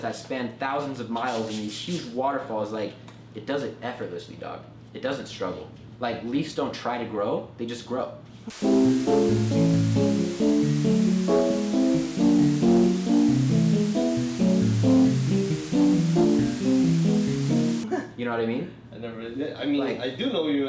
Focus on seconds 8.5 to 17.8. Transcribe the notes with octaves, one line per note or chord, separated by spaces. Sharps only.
G#3 C4 E4 G4
B2
G#3 C#4 F4 A4
A2
E3 A3 C#4
A2
F3 G#3 C#4
F3
A3 D4
D3
F#3 A3
F#3
B3 E4 G#4 C#5
G#3
C4 E4
D#3
F#3 A#3 D4
D3
F#3 A#3 C#4 F4
F#3
A#3 D4
C3
E3 A3
G#3
B3 E4
B2
F#3 A3 C#4
A2
F#3 A3 C4
C3
D#3 G3
D#3
F#3 B3 D4
E3
A3 D4 F4
B2
G3 C4
E3
G#3 B3
C#3
F3 A#3 D#4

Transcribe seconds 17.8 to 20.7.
you know what I mean? I never. I mean, Like- I do know you.